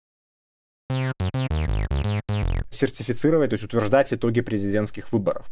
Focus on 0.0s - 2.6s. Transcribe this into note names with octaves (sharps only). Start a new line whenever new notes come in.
C3
F#2
C3
D#2
G#1
C#2
G#2
G#2
F1